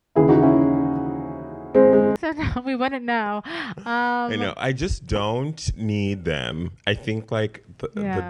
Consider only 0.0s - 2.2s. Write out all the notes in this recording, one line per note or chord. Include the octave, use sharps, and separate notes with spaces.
D#2 C#3 E3 E4 G#4
D#4 F#4
C#4 E4
G#3 C4
G#3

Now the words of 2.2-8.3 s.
So no, we wouldn't know. Um, I know. I just don't need them. I think like the, Yeah.